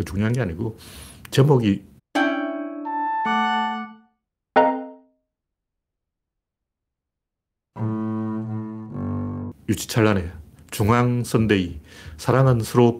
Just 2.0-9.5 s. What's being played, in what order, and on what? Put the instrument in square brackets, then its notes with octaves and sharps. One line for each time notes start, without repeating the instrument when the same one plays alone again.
[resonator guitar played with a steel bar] C#4 E4 G5 [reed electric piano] D4
[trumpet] A5
[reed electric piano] A3 D6 [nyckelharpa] F#5
[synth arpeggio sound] C4 A4 B4 D#5 F5 A#5
[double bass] A2
A2
G1